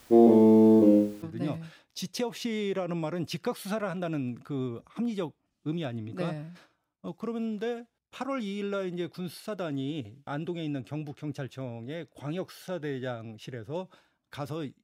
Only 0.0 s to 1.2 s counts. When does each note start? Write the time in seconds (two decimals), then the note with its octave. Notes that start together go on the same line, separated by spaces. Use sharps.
0.11 A#2
0.27 A2
0.81 G#2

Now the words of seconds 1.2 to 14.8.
있거든요. 네. 지체 없이라는 말은 즉각 수사를 한다는 그 합리적 의미 아닙니까? 네. 어, 그런데 8월 2일 날 이제 군 수사단이 안동에 있는 경북 경찰청의 광역 수사대장실에서 가서